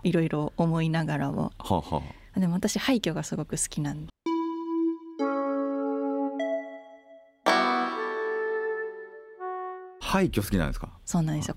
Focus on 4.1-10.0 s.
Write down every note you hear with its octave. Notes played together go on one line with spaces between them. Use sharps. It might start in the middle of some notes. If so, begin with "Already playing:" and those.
E4
C#4 A4
E5
G3 B3 E4 F#4
A4
F#4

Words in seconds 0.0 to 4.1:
いろいろ思いながらも。ははでも私廃墟がすごく好きなんで。